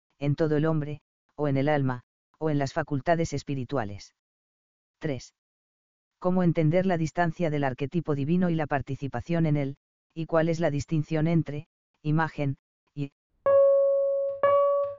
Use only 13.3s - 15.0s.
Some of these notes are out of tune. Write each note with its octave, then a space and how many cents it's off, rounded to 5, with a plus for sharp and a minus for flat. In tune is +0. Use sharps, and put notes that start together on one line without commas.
C#5 -5
C#5 +35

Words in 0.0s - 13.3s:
en todo el hombre, o en el alma, o en las facultades espirituales? 3. ¿Cómo entender la distancia del arquetipo divino y la participación en él, y cuál es la distinción entre, imagen, y,